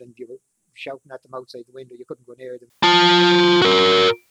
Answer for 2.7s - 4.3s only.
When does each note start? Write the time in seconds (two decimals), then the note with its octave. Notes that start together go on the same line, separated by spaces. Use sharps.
2.83 F4 A5
3.62 F#4 A#4